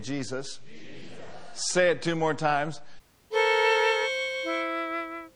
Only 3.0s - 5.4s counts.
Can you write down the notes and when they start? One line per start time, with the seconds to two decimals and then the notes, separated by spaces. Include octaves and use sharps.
3.33 A4 A#4 C5 C#6
4.45 E4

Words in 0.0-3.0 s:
Jesus. Jesus. Say it two more times.